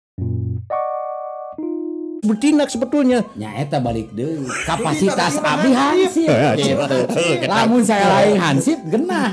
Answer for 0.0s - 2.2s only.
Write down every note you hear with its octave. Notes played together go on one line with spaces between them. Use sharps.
F#2 A#2
D5 D#5 F#5 C#6 D6
D#4 F4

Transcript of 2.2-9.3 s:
bertindak sebetulnya. nya eta balik deui kapasitas abi hansip gitu. Lamun saya lain hansip genah.